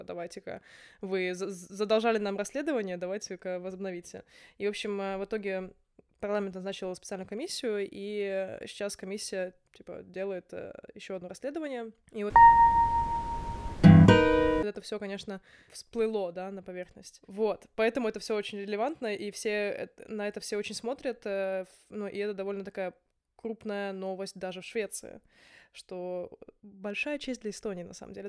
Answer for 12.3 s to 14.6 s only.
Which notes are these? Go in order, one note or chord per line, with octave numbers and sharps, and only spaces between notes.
A#5
E2 G2 E3
D#4 A#4 B4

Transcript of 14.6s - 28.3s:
это все, конечно, всплыло, да, на поверхность. Вот, поэтому это все очень релевантно, и все на это все очень смотрят, э, ну, и это довольно такая крупная новость даже в Швеции, что большая честь для Эстонии, на самом деле.